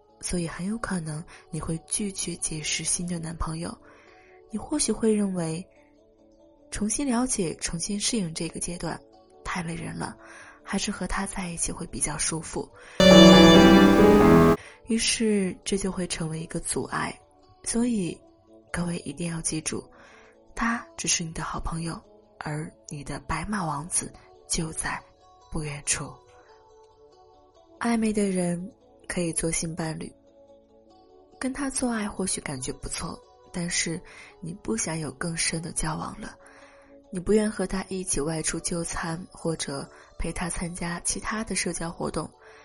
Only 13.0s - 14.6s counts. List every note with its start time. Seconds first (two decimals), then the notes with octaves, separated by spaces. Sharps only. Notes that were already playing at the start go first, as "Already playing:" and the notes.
Already playing: F#3 D5
13.11 E3
13.33 E3
13.54 G3
13.76 D4
13.98 G#3
14.21 E2